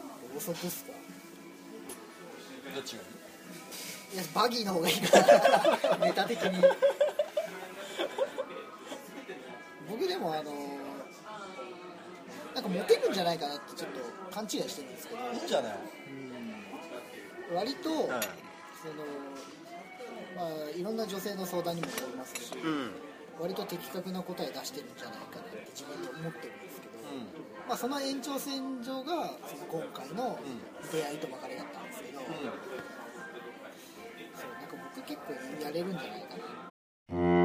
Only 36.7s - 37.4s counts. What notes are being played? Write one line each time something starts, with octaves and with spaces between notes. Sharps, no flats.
F2